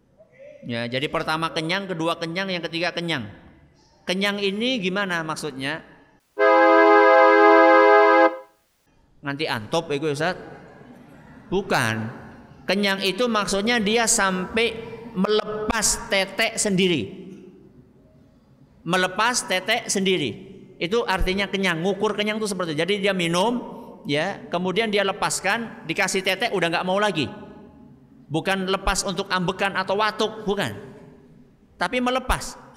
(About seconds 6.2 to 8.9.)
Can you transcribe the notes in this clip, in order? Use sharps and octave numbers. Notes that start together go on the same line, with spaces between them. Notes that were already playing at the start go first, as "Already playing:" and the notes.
E4 G#4 C5